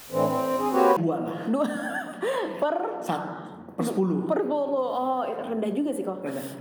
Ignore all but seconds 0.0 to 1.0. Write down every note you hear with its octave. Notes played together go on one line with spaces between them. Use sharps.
A2 D3 E3 C4
C4
G#4
A#3 C4 F#4 G4 B4 C#5